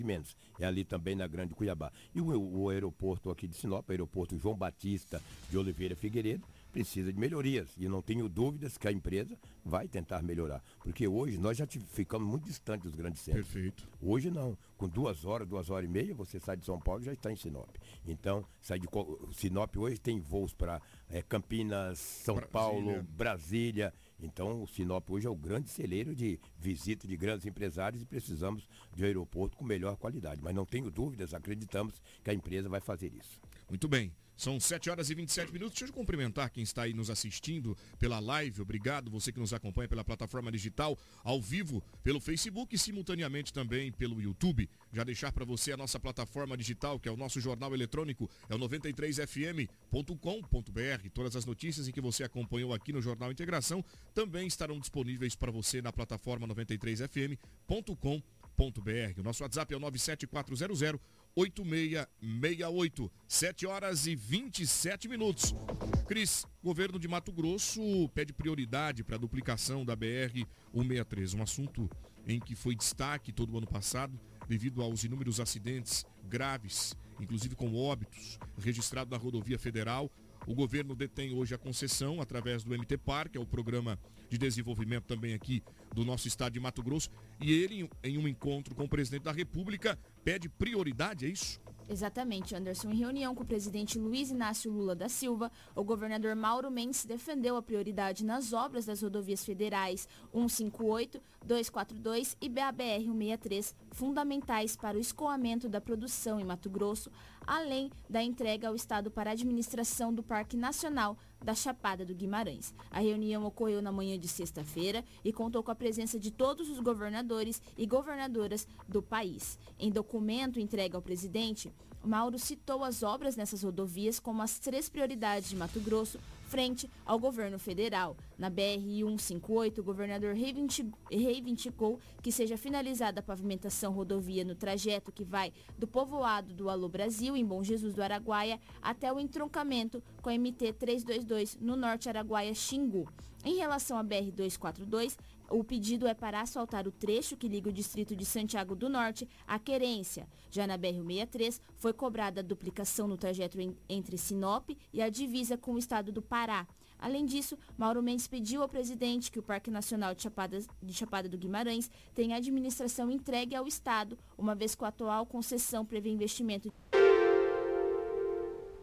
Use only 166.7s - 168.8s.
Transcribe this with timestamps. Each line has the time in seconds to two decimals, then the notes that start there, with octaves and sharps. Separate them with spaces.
166.93 F4 G4 A4 A#4 C5